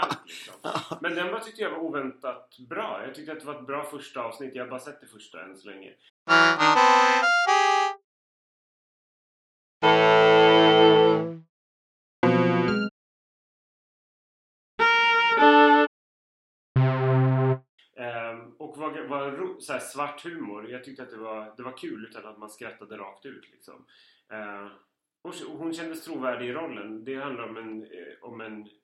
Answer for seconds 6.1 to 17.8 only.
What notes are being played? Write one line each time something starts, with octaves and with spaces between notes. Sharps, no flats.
E3 F#3 F6
D#3 D4
B3 C4 A5
F5
G4 G#4
A2 E3 A4
B2 F3 F#3 C4 B4
G#3 F6
A#4
D4 A4
C3